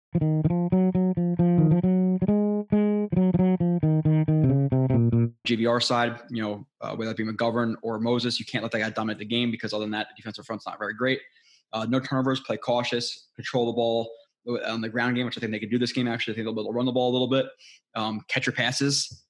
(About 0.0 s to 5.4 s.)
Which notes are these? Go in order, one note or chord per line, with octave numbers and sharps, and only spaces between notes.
F3
D#3
D#3
F3
F#3
F#3
F3
F3
D#3
F3
F#3
F#3
G#3
G#3
F3
F#3
F3
F#3
F3
D#3
D#3
D#3
C3
C#3
C3
C3
A#2
A#2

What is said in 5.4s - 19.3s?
GVR side, you know, uh, whether it be McGovern or Moses, you can't let that guy dominate the game because other than that, the defensive front's not very great. Uh, no turnovers, play cautious, control the ball on the ground game, which I think they can do this game. Actually, I think they'll be able to run the ball a little bit, um, catch your passes,